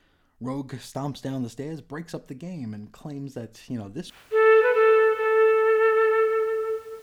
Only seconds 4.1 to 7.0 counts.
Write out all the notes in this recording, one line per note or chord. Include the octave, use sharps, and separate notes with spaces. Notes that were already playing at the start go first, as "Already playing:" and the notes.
A4
B4
A4
A4